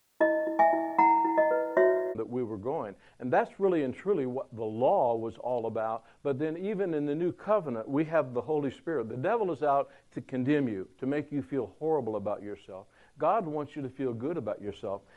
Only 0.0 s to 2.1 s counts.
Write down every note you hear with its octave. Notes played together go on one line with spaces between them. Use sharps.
E4 D#5
E4
E5 G#5
E4
E4 F#5 A#5
E4
D#5
B4
F#4 C#5 E5